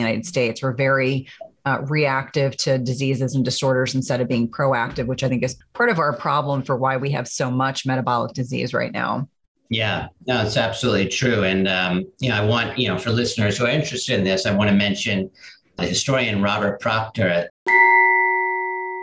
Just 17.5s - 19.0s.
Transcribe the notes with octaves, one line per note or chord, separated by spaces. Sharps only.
F#4 A#5 B6 C7